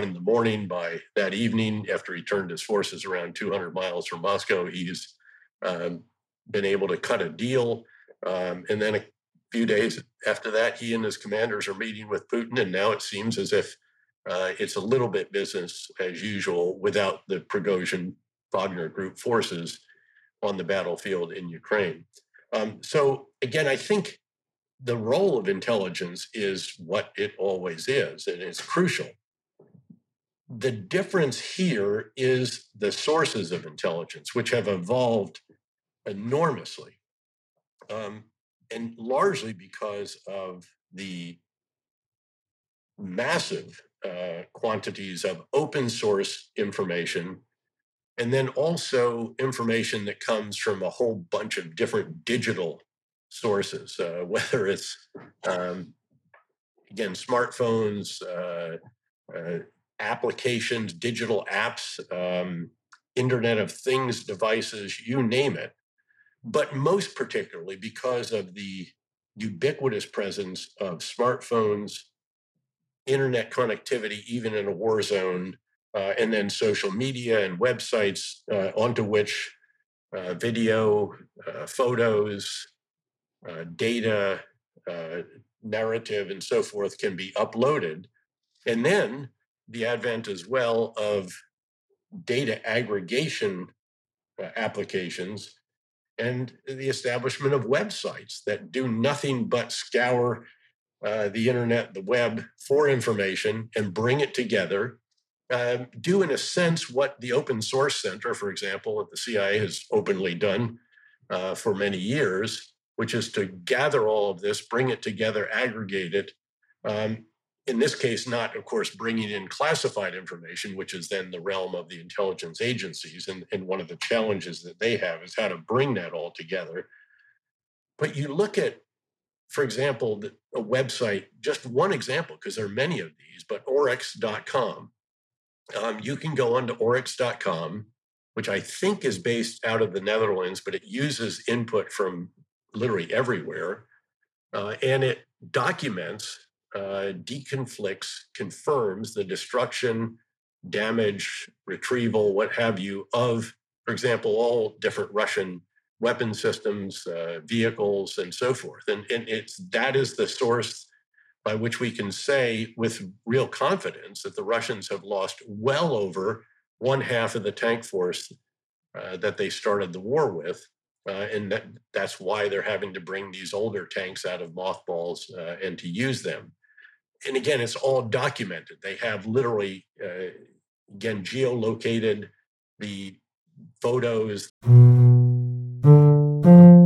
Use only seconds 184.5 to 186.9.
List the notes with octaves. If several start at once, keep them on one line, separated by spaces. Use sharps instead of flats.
B2
D3
F3